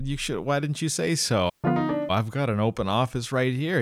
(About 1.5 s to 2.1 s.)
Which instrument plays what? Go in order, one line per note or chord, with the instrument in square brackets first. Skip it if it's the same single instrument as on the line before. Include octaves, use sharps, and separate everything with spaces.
[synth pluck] D3 F3 B3 [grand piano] F4
[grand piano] D#4
D4